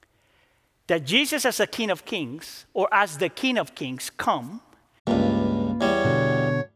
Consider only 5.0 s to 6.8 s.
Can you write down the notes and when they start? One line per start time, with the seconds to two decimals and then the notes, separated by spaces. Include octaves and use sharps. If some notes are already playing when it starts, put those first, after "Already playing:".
5.07 C#2 G2 A#3 F4 B4
5.81 E2 G3 C#5
6.04 B2 D3